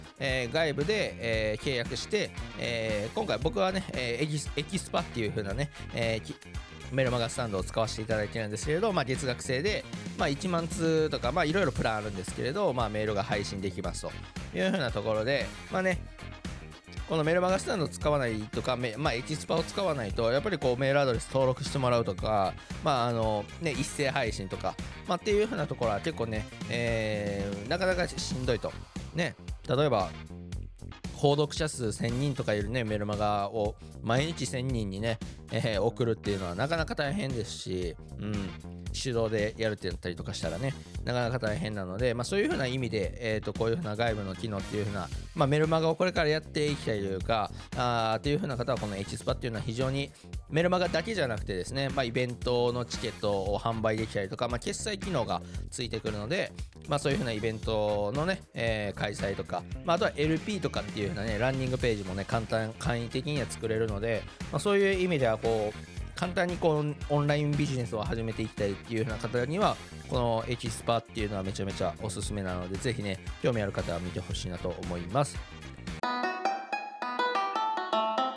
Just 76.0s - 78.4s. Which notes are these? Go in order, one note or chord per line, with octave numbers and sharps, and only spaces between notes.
B3
F#4
G5
G#5
B3
B4
G4
A4
F#4
A3
C4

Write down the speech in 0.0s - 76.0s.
えー、外部で、えー、契約して、え、今回僕はね、えエキスパっていう風なね、えメルマガスタンドを使わせていただいてるんですけれど、まあ、月額制で、まあ、1万通とか、まあ、いろいろプランあるんですけれど、まあ、メールが配信できますと いうふうなところで、まあね、このメルマガスタンドを使わないとか、まあ、エキスパを使わないと、やっぱりこうメールアドレス登録してもらうとか、まああのね、一斉配信とか、まあ、っていうふうなところは結構ね、えー、なかなかしんどいと。ね、例えば、購読者数1000人とかいるねメルマガを毎日1000人にね、えー、送るっていうのはなかなか大変ですし、うん、手動でやるってなったりとかしたらねなかなか大変なので、まあ、そういうふうな意味で、えーと、こういうふうな外部の機能っていうふうな、まあ、メルマガをこれからやっていきたいというかあっていうふうな方はこの H スパっていうのは非常に メルマガだけじゃなくてですね、まあ、イベントのチケットを販売できたりとか、まあ、決済機能がついてくるので、まあ、そういうふうなイベントのね、えー、開催とか、まあ、あとは LP とかっていうふうなねランニングページもね簡単簡易的には作れるので、まあ、そういう意味ではこう簡単にこうオンラインビジネスを始めていきたいっていう風な方にはこのエキスパっていうのはめちゃめちゃおすすめなのでぜひね興味ある方は見てほしいなと思います。